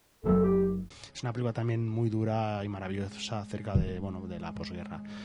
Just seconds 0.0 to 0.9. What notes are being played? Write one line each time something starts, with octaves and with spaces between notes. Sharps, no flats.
F#1 F#2 F#3 A3 A4
G4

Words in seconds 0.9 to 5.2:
Es una película también muy dura y maravillosa acerca de, bueno, de la posguerra.